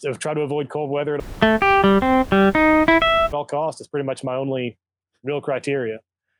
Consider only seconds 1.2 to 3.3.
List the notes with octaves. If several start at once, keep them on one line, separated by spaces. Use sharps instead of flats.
A3
G4
G3
C4
G3
D#4
E4
E5